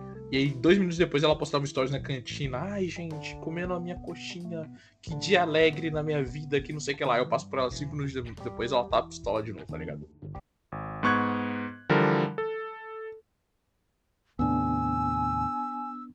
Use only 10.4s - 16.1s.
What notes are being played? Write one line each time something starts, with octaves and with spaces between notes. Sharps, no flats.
G#1
G#2 B3 C#6 F#6 G#6
D3 E3 F3 G3 A#4
A4
D#2 A2 C3 B3 D4 G#5 E6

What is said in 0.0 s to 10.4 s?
E aí, dois minutos depois, ela postava stories na cantina. Ai, gente, comendo a minha coxinha. Que dia alegre na minha vida, que não sei o que lá. Eu passo por ela cinco minutos depois, ela tá pistola de novo, tá ligado?